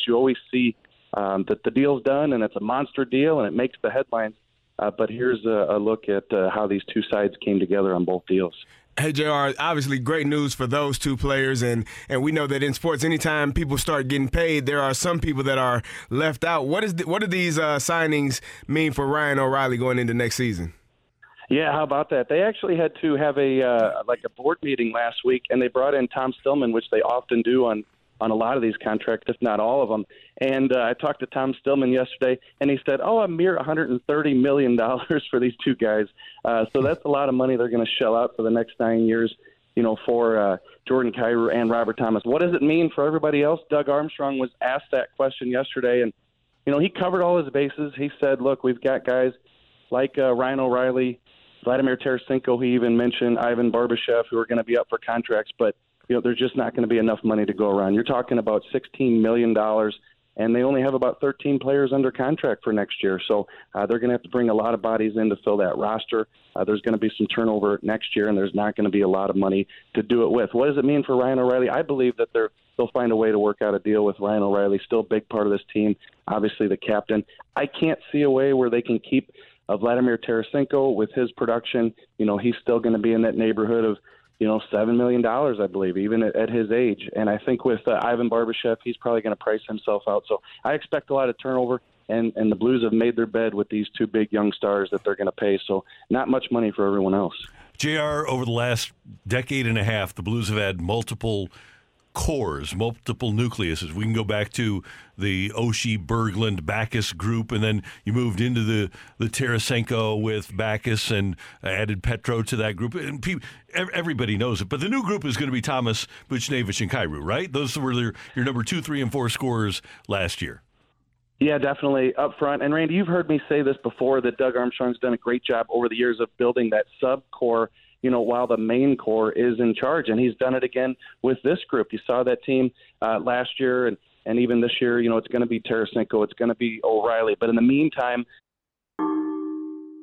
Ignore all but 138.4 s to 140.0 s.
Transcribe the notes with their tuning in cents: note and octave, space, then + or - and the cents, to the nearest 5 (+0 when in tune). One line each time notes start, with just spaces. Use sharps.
D#4 +0 G4 -35 D6 +0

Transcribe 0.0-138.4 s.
You always see um, that the deal's done, and it's a monster deal, and it makes the headlines. Uh, but here's a, a look at uh, how these two sides came together on both deals. Hey Jr. Obviously, great news for those two players, and and we know that in sports, anytime people start getting paid, there are some people that are left out. What is the, what do these uh, signings mean for Ryan O'Reilly going into next season? Yeah, how about that? They actually had to have a uh, like a board meeting last week, and they brought in Tom Stillman, which they often do on on a lot of these contracts, if not all of them. And uh, I talked to Tom Stillman yesterday, and he said, "Oh, a mere 130 million dollars for these two guys. Uh, so that's a lot of money they're going to shell out for the next nine years." You know, for uh, Jordan Kyrou and Robert Thomas. What does it mean for everybody else? Doug Armstrong was asked that question yesterday, and you know he covered all his bases. He said, "Look, we've got guys like uh, Ryan O'Reilly, Vladimir Tarasenko. He even mentioned Ivan Barbashev, who are going to be up for contracts, but you know there's just not going to be enough money to go around. You're talking about 16 million dollars." And they only have about 13 players under contract for next year, so uh, they're going to have to bring a lot of bodies in to fill that roster. Uh, there's going to be some turnover next year, and there's not going to be a lot of money to do it with. What does it mean for Ryan O'Reilly? I believe that they're they'll find a way to work out a deal with Ryan O'Reilly, still a big part of this team, obviously the captain. I can't see a way where they can keep uh, Vladimir Tarasenko with his production. You know, he's still going to be in that neighborhood of you know seven million dollars, I believe, even at, at his age. And I think with uh, Ivan Barbashev, he's probably going to price himself out. So I expect a lot of turnover. And, and the Blues have made their bed with these two big young stars that they're going to pay. So not much money for everyone else. JR, over the last decade and a half, the Blues have had multiple cores, multiple nucleuses. We can go back to the Oshie, Berglund, Backes group, and then you moved into the, the Tarasenko with Backes and added Petro to that group. And everybody knows it. But the new group is going to be Thomas, Buchnevich, and Kyrou, right? Those were your, your number two, three, and four scorers last year. Yeah, definitely up front. And Randy, you've heard me say this before that Doug Armstrong's done a great job over the years of building that sub core, you know, while the main core is in charge. And he's done it again with this group. You saw that team uh, last year and and even this year, you know, it's going to be Tarasenko, it's going to be O'Reilly. But in the meantime,